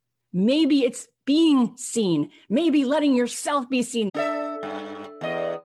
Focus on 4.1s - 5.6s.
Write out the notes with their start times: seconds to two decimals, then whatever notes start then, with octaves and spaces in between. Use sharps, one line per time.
4.14 D4 A4 E5
4.63 G2
5.21 E2 D#5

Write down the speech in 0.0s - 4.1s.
Maybe it's being seen, maybe letting yourself be seen.